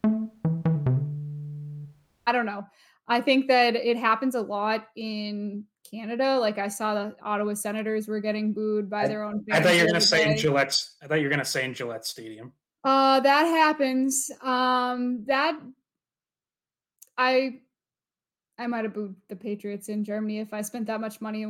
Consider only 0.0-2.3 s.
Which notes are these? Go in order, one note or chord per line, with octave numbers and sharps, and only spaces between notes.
A3
E3
E3
D3
C3
D3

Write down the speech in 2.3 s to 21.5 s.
I don't know. I think that it happens a lot in Canada. Like I saw the Ottawa Senators were getting booed by their own. I thought you were going to say in Gillette. I thought you were going to say in Gillette Stadium. Uh, that happens. Um, that I I might have booed the Patriots in Germany if I spent that much money and